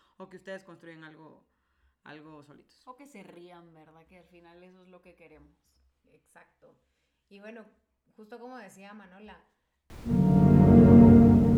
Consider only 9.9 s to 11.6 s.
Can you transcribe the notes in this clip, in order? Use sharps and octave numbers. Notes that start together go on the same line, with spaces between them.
F#1 C2 F#2 D3 A#3